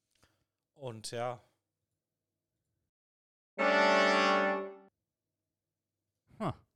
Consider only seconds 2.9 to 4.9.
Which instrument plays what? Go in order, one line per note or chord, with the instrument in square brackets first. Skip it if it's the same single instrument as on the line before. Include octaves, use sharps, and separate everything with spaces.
[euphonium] G3 [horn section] A3 C#4 D4